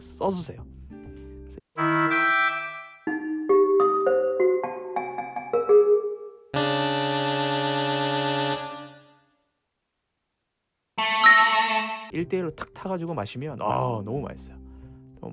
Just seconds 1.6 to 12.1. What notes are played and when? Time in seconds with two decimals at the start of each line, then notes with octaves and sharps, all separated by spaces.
1.77 D#3 E4
2.11 E5 G5 D6
3.07 D#4
3.49 G4
3.80 D#6
4.07 C5
4.40 F#4
4.64 A5
4.96 G#5
5.18 G#5
5.36 G#5
5.53 A#4
5.69 G#4
6.54 C#3 D4
10.98 A3
11.24 E6 A#6